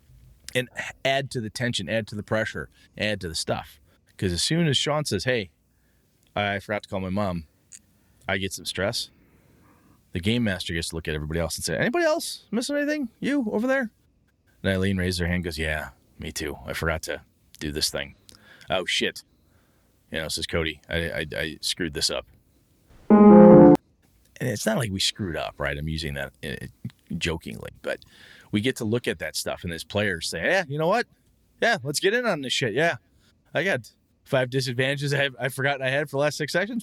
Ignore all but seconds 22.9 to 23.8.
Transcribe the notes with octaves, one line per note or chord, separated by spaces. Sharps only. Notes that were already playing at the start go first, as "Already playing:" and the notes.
G#3
F3
D3